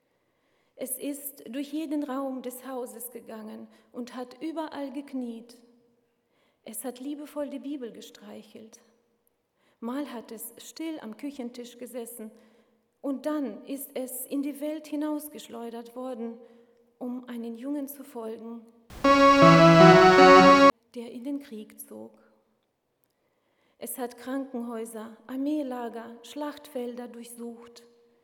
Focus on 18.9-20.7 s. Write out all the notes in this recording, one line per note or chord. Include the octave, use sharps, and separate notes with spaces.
C#4
E3
F#3
C#4